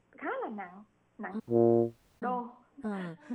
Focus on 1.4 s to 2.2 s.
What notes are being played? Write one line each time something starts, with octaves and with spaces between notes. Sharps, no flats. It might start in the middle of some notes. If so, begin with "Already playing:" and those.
A#2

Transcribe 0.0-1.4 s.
khá là nặng, nặng Ừ.